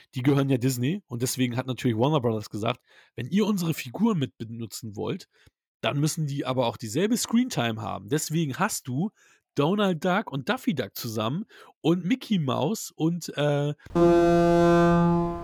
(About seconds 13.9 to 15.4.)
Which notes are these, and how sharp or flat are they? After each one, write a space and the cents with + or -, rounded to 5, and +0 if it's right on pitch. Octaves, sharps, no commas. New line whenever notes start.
F3 -35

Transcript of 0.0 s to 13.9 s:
die gehören ja Disney. Und deswegen hat natürlich Warner Brothers gesagt, wenn ihr unsere Figuren mit benutzen wollt, dann müssen die aber auch dieselbe Screentime haben. Deswegen hast du Donald Duck und Daffy Duck zusammen und Mickey Mouse und äh,